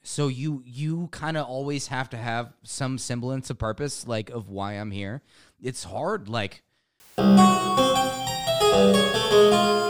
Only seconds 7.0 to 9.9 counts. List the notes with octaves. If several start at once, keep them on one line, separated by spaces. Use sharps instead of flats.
C2
F#4
C4
G5
A#5
E5
G#4
G2
C#5
A3
G#3
F4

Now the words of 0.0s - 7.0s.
So you, you kind of always have to have some semblance of purpose, like of why I'm here. It's hard, like